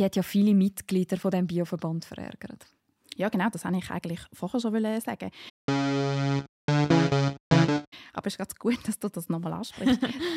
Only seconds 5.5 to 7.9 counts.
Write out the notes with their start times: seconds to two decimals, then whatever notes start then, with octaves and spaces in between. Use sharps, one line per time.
5.68 C#3
6.68 D3
6.90 C#3 E3
7.12 C#3
7.51 C#3 E3
7.68 D3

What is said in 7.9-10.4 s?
Aber es ist ganz gut, dass du das nochmal ansprichst.